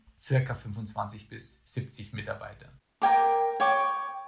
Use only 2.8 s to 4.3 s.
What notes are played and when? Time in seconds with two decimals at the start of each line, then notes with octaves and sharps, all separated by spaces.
3.02 A#4 C#5 G5 D6
3.60 C#5 G5 D6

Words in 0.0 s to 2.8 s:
circa 25 bis 70 Mitarbeiter.